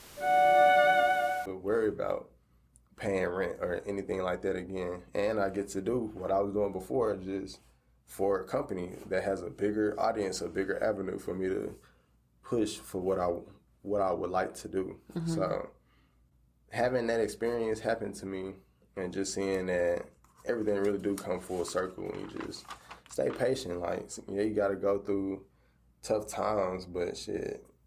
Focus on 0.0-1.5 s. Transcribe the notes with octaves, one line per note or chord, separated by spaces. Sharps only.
D5 F#5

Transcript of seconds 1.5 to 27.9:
to worry about paying rent or anything like that again. And I get to do what I was doing before, just for a company that has a bigger audience, a bigger avenue for me to push for what I what I would like to do. So having that experience happen to me and just seeing that everything really do come full circle when you just stay patient. Like yeah, you got to go through tough times, but shit,